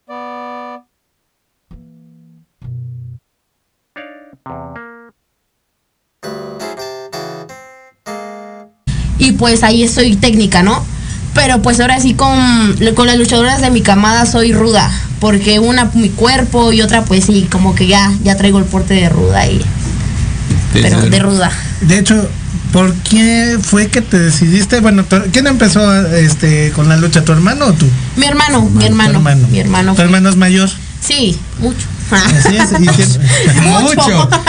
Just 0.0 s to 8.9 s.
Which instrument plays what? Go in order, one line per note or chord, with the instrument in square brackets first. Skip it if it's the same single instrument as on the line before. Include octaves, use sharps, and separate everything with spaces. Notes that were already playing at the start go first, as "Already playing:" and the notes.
[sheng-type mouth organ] B3 D5
[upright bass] E3 A#3
F#2 B2
[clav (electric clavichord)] D4 D#4 C#5 D5 F5
E2 C3
A#3
[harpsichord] D2 G2 B4
F#3 C#4 E4 G#4 A4 C5
C3 G5 A5
C#3 E3 F#4 G5 A5
C4
G#3 A#3 A4